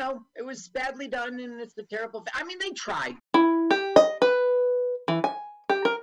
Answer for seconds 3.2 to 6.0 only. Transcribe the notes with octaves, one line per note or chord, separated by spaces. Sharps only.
E4
G4
D#5
B4
E3
G#5
G4
A#4